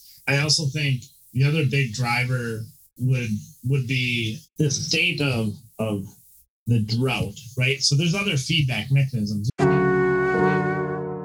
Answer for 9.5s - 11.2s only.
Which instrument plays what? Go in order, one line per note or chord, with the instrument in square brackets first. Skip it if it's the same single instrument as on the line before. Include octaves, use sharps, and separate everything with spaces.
[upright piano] D2 C#3 F#3 [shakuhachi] F#4 G4
[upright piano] F#2 D3 F#3